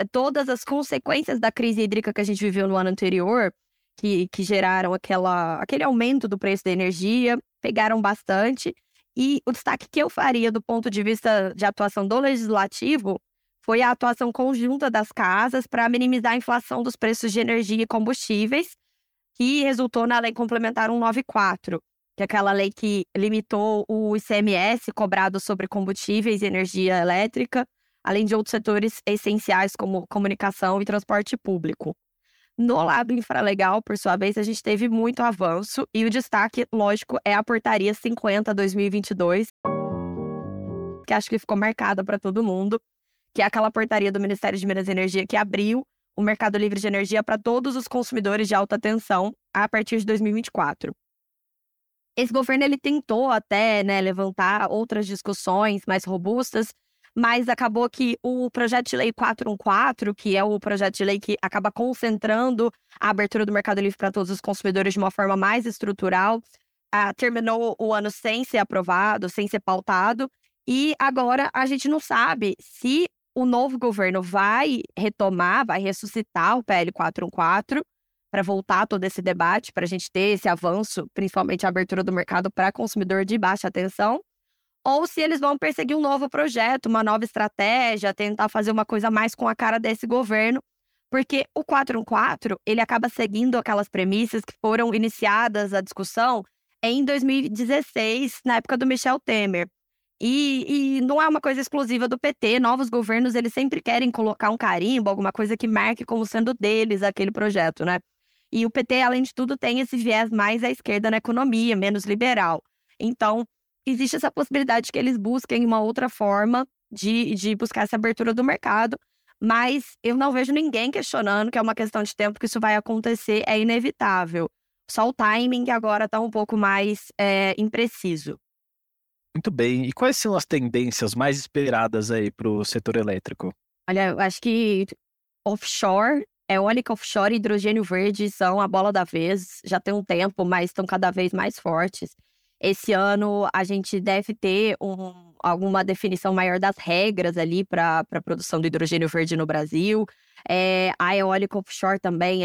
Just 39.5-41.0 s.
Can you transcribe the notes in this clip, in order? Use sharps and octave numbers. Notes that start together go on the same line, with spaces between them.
D#3 G3 A#3 C#5 C#6
F2
D#3 G3 A#3
G1
F2 C3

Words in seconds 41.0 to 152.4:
que acho que ficou marcada para todo mundo, que é aquela portaria do Ministério de Minas e Energia que abriu o mercado livre de energia para todos os consumidores de alta tensão a partir de 2024. Esse governo ele tentou até né, levantar outras discussões mais robustas, mas acabou que o projeto de lei 414, que é o projeto de lei que acaba concentrando a abertura do mercado livre para todos os consumidores de uma forma mais estrutural, ah, terminou o ano sem ser aprovado, sem ser pautado, e agora a gente não sabe se o novo governo vai retomar, vai ressuscitar o PL 414 para voltar todo esse debate, para a gente ter esse avanço, principalmente a abertura do mercado para consumidor de baixa tensão, ou se eles vão perseguir um novo projeto, uma nova estratégia, tentar fazer uma coisa mais com a cara desse governo, porque o 414, ele acaba seguindo aquelas premissas que foram iniciadas a discussão em 2016, na época do Michel Temer. E, e, não é uma coisa exclusiva do PT. Novos governos, eles sempre querem colocar um carimbo, alguma coisa que marque como sendo deles aquele projeto, né? E o PT, além de tudo, tem esse viés mais à esquerda na economia, menos liberal. Então, existe essa possibilidade de que eles busquem uma outra forma de, de buscar essa abertura do mercado. Mas eu não vejo ninguém questionando que é uma questão de tempo que isso vai acontecer, é inevitável. Só o timing agora está um pouco mais é, impreciso. Muito bem. E quais são as tendências mais esperadas aí para o setor elétrico? Olha, eu acho que offshore, eólica offshore e hidrogênio verde são a bola da vez. Já tem um tempo, mas estão cada vez mais fortes. Esse ano a gente deve ter um, alguma definição maior das regras ali para a produção do hidrogênio verde no Brasil. É, a eólica offshore também,